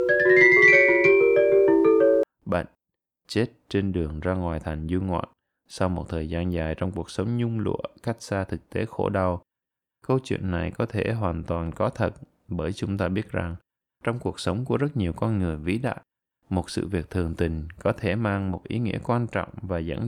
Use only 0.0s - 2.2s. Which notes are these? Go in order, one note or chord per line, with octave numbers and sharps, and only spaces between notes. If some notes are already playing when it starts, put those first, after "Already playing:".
Already playing: F4 F#4 B4
D5 G#6
A6
F#4 A#6
C7
F4 B6
C7
G#4
B6
D7
C#5 C#7
F4
G4 D7
A#4
D5
G4
E4
A4
C#5